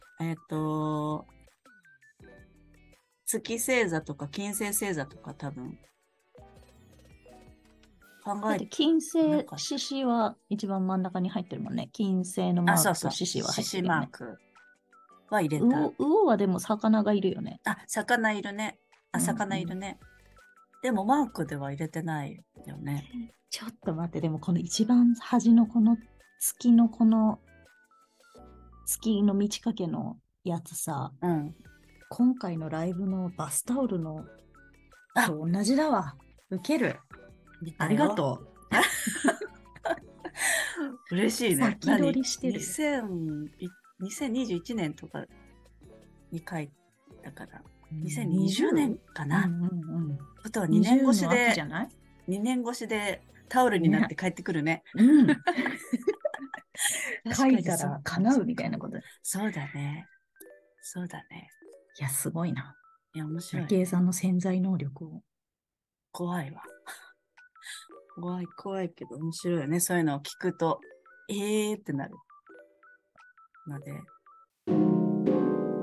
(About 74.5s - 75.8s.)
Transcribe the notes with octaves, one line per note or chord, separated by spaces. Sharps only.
D3 F3 G#3 D#4 F4 F#4
G3 B3 D4 F#4 G#4 C5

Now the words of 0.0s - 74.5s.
えっ、と、月星座とか金星星座とか多分、考えて、金星獅子は一番真ん中に入ってるもんね。金星のマあ、ークと獅子は入獅子ってるよね。マークは入れた魚。魚はでも魚がいるよね。あ、魚いるね。あ、うんうん魚いるね。でもマークでは入れてないよね。ちょっと待って、でもこの一番端のこの月のこの月の満ち欠けのやつさ、うん。今回のライブのバスタオルのあと同じだわ。受ける。ありがとう。嬉しいね。先取りしてる何？2000い 2021年とか に書いたから、う。2020年かな。うんうんうん。あとは2年越し20の秋でじ、ゃない？2年越しでタオルになって帰ってくるね。うん。確書いたら叶うみたいなこと。いそうだね。そうだね。や、すごいな。いや、面白い。計算の潜在能力を。怖いわ。怖い、怖いけど面白いよね。そういうのを聞くと、えーってなる。ので、